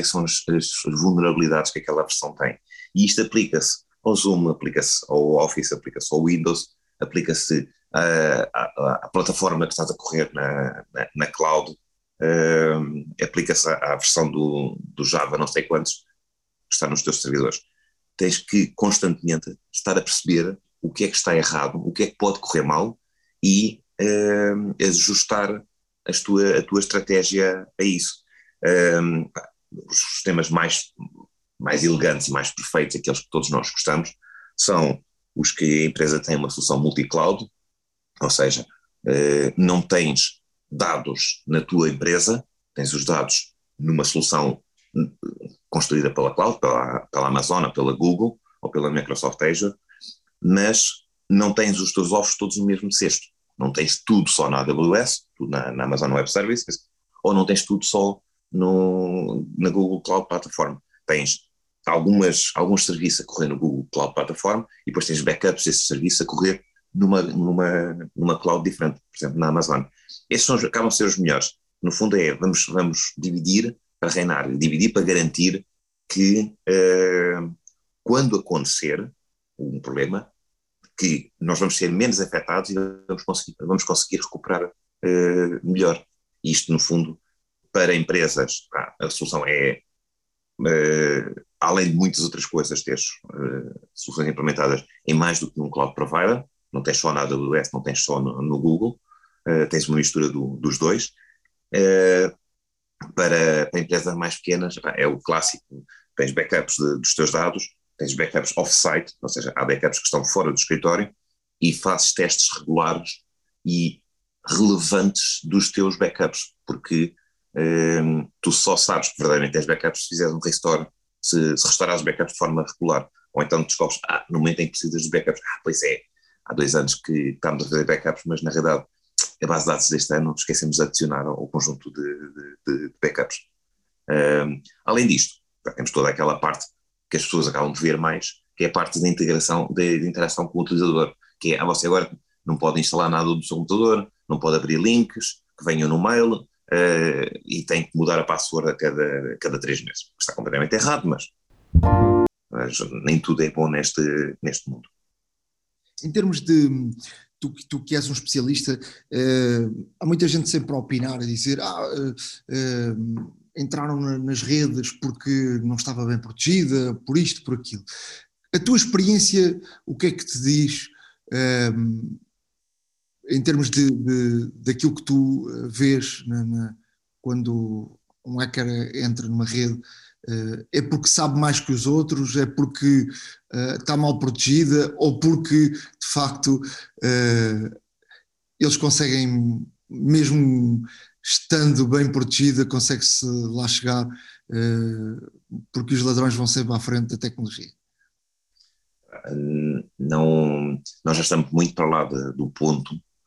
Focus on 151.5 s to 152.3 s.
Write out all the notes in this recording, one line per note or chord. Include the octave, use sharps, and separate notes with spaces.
E2
F2 A#3 D4 F4
F#2
G2